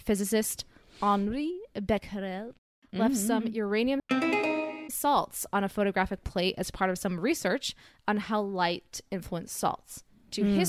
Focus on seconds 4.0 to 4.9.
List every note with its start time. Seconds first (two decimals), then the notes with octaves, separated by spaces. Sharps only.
4.11 C4
4.22 E4
4.33 G#4
4.43 D#4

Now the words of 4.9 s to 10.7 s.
salts on a photographic plate as part of some research on how light influenced salts. To his